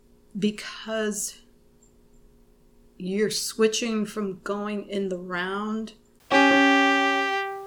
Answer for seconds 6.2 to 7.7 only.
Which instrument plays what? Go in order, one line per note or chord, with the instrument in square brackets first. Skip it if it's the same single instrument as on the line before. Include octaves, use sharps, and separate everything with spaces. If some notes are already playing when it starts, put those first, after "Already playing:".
[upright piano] C#4 [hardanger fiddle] G4
[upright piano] C#4